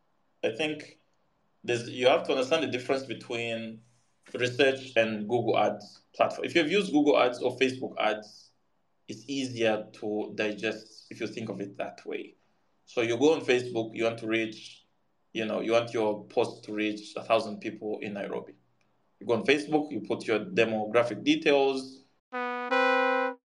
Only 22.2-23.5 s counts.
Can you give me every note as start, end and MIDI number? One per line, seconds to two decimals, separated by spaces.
22.33 22.69 59
22.71 23.28 60
22.71 23.31 71